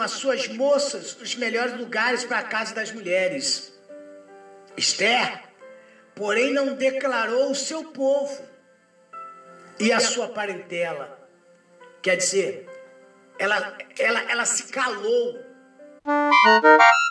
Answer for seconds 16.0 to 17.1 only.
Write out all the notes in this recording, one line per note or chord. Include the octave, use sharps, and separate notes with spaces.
D4
B5 C6 D6
A3 A#5 F#6
D#4 A#4
F5 G5 A#5 C#6 D6 F6
E6 F6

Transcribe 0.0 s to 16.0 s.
as suas moças os melhores lugares para a casa das mulheres. Esther, porém, não declarou o seu povo e a sua parentela. Quer dizer, ela, ela, ela se calou,